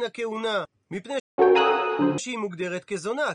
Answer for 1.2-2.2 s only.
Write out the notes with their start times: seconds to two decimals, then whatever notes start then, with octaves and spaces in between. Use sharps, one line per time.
1.38 C#4 F#4 A4 A#4 C#5 G5
1.55 F5 G#5 A#5 D#6 E6 F#6
1.68 A4
1.99 D3 F#3 C5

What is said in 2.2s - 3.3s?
שהיא מוגדרת כזונה,